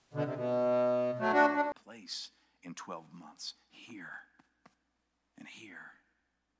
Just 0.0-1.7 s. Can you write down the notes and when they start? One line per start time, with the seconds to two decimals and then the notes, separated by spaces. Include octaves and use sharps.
0.14 B2 D3
0.25 C3
0.36 B2
1.19 F#3 A3
1.33 D4 F#4
1.56 D4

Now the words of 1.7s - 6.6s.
place in 12 months here and here